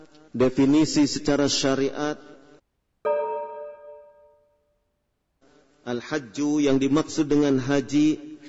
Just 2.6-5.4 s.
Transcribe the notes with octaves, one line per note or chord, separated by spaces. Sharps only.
A4 D5 A#5